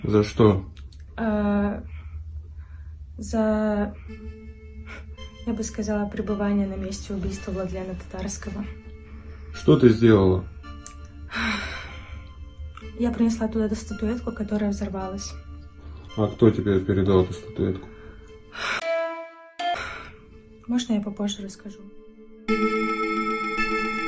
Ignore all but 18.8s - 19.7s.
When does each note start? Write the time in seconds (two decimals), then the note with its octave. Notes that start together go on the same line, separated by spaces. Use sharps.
18.82 E4
19.59 F4